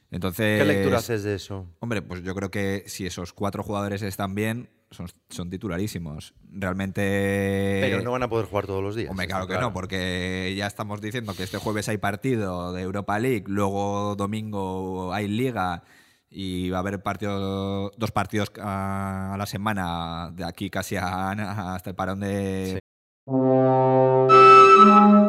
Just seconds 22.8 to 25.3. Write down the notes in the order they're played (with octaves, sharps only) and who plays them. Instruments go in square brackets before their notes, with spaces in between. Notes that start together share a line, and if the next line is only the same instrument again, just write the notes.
[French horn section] C3
[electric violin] G4 E6
[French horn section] G#3